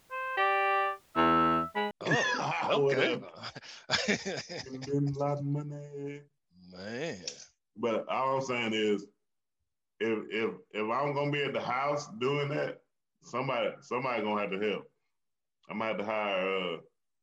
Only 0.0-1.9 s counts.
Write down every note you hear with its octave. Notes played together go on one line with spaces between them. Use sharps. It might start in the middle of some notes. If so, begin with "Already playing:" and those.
C5
G4 D5
E2 E5
G#3 B5